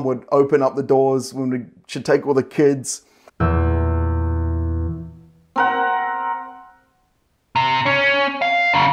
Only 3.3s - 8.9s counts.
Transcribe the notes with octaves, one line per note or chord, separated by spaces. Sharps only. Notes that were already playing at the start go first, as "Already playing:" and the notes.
E2 A#2 E6
C4 A#4 F#5
C3
C#4
F5
F#2 C#3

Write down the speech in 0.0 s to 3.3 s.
would open up the doors when we should take all the kids